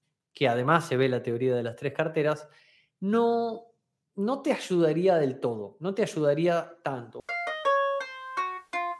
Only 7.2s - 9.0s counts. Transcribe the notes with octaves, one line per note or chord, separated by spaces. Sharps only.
F5
D#5
C#5
C5
F#4
F4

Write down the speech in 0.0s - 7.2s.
que además se ve la teoría de las tres carteras, no, no te ayudaría del todo, no te ayudaría tanto.